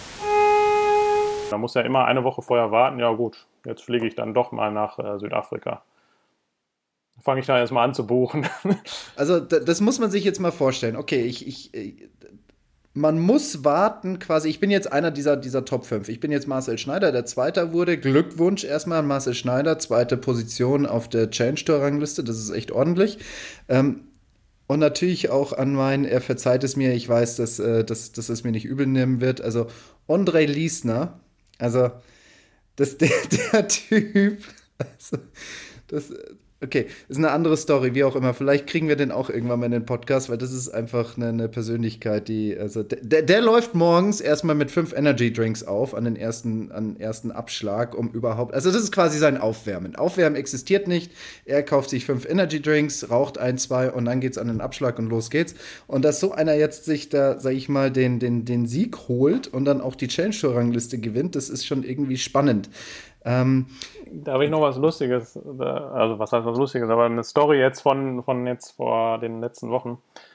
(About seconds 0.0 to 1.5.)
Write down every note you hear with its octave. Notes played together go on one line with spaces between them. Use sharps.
G#4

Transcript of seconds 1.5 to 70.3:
Da muss ja immer eine Woche vorher warten. Ja gut, jetzt fliege ich dann doch mal nach äh, Südafrika. Fange ich da erstmal an zu buchen. Also da, das muss man sich jetzt mal vorstellen. Okay, ich, ich, äh, man muss warten quasi. Ich bin jetzt einer dieser, dieser Top 5. Ich bin jetzt Marcel Schneider, der Zweiter wurde. Glückwunsch erstmal an Marcel Schneider, zweite Position auf der Change Tour Rangliste. Das ist echt ordentlich. Ähm, und natürlich auch an meinen, er verzeiht es mir, ich weiß, dass, äh, dass, dass es mir nicht übel nehmen wird. Also André Liesner, also das, der, der Typ, also, das, okay, ist eine andere Story, wie auch immer. Vielleicht kriegen wir den auch irgendwann mal in den Podcast, weil das ist einfach eine, eine Persönlichkeit, die, also der, der, läuft morgens erstmal mit fünf Energy Drinks auf an den ersten, an ersten Abschlag, um überhaupt, also das ist quasi sein Aufwärmen. Aufwärmen existiert nicht. Er kauft sich fünf Energy Drinks, raucht ein, zwei und dann geht's an den Abschlag und los geht's. Und dass so einer jetzt sich da, sag ich mal, den, den, den Sieg holt und dann auch die Challenge Tour Rangliste gewinnt, das ist schon irgendwie spannend. Ähm, Da habe ich noch was Lustiges, also was heißt was Lustiges, aber eine Story jetzt von, von jetzt vor den letzten Wochen.